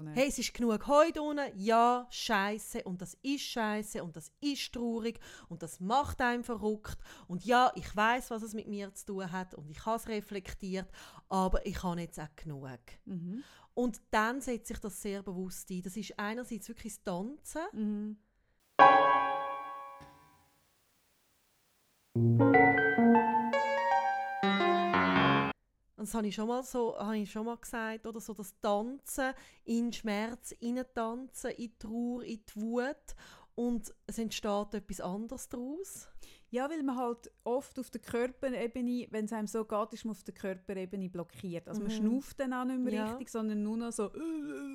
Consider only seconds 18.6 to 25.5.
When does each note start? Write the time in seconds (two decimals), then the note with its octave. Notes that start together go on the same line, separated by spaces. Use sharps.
18.79 C#5 G5 G#5 B5
22.16 A#2
22.40 C#4 A#4 C5
22.54 G1 A4 F#5 B6
22.78 G6
22.98 A#3
23.15 A5
23.53 C#5
23.77 A#5
23.91 G5
24.43 G3
24.60 F4
24.93 F#2
25.16 C#2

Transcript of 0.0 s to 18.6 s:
Hey, es ist genug Heu unten, ja, scheiße und das ist scheiße und das ist traurig und das macht einen verrückt und ja, ich weiß, was es mit mir zu tun hat und ich habe es reflektiert, aber ich habe jetzt auch genug. Mhm. Und dann setze ich das sehr bewusst ein. Das ist einerseits wirklich das Tanzen, Mhm.